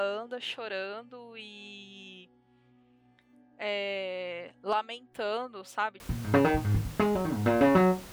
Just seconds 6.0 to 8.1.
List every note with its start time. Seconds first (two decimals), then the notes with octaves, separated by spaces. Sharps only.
6.09 A#2
6.24 G#2
6.34 C#3
6.44 D#3
6.54 A#2
6.64 G#2
6.74 D#3
6.85 D#3
6.99 G#3
7.15 F#3
7.25 D#3
7.34 G#2
7.46 A#2
7.61 C#3
7.75 F#3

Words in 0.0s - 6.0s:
anda chorando e é, lamentando, sabe?